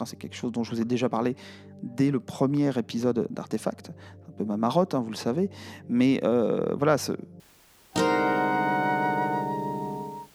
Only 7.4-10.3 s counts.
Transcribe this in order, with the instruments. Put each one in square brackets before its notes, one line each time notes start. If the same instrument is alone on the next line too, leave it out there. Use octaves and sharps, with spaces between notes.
[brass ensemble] C2 D3 G#3 [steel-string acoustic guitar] D#4 A#4 C5 [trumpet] F#5 [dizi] A#5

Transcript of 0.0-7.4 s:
Hein. C'est quelque chose dont je vous ai déjà parlé dès le premier épisode d'Artefact, peu ma marotte, hein, vous le savez, mais voilà, ce,